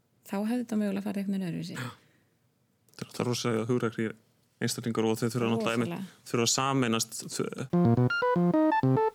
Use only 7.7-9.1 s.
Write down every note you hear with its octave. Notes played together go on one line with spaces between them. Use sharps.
F3
A#2
B2
F6
B4
F3
D#4
A5
C3
A4